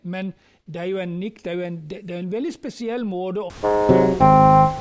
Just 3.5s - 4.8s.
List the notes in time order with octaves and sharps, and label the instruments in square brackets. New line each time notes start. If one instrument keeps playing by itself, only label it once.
[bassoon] G#2
[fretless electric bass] C3 F#3
[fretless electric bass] G#1 [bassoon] C4